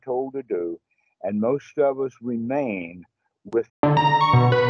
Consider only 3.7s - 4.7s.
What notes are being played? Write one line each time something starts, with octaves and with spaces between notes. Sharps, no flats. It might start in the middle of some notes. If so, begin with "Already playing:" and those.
D3
A#5
C#6
B2
B4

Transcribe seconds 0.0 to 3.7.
told to do. And most of us remain with